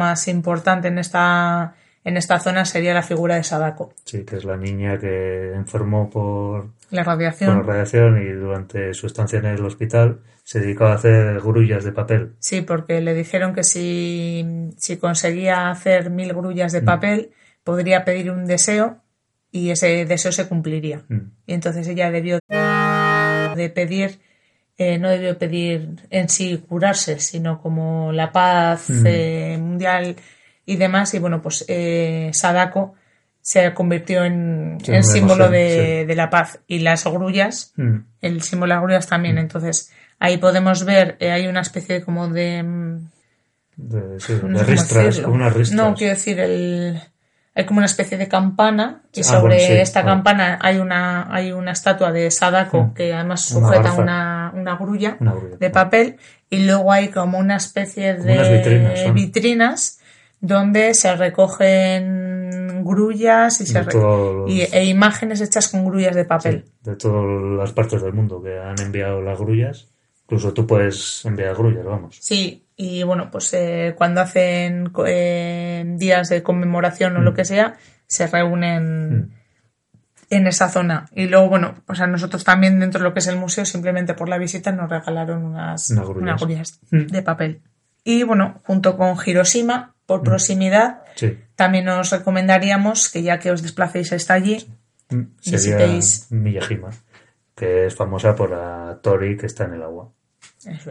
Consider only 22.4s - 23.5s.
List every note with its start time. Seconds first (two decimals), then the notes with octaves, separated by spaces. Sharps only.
22.52 D#3 G#3 D#5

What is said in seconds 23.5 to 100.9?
de pedir, eh, no debió pedir en sí curarse, sino como la paz Mm. eh, mundial y demás. Y bueno, pues eh, Sadako se convirtió en, Sí, símbolo de, sí. de la paz. Y las grullas, Mm. el símbolo de las grullas también. Entonces ahí podemos ver, eh, hay una especie como de... mm, De, sí, no de ristras, como unas ristras. No, quiero decir, el, hay como una especie de campana y Ah, sobre bueno, esta bueno. campana hay una, hay una estatua de Sadako Mm. que además sujeta una, una grulla Una grulla. de papel y luego hay como una especie de vitrinas, son. vitrinas donde se recogen grullas y, se los- y- e imágenes hechas con grullas de papel. Sí, de todas las partes del mundo que han enviado las grullas Incluso tú puedes enviar grullas, vamos. Sí, y bueno, pues eh, cuando hacen eh, días de conmemoración o lo que sea, se reúnen Mm. en esa zona. Y luego, bueno, pues a nosotros también dentro de lo que es el museo, simplemente por la visita, nos regalaron unas, Unas grullas. unas grullas Mm. de papel. Y bueno, junto con Hiroshima, por proximidad, Sí. también os recomendaríamos que ya que os desplacéis hasta allí, Mm, Sería Visitéis. Miyajima, que es famosa por la tori que está en el agua. Eso